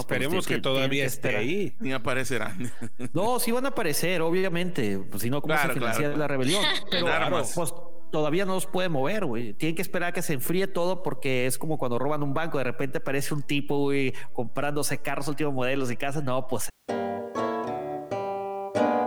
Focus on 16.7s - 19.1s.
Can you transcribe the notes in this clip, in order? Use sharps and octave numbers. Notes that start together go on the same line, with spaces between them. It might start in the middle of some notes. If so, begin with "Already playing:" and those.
G2 G3 A#3
A#3 E4 A4 C#5
D2 D3
G3
G3 G#3 A#3 B3 D4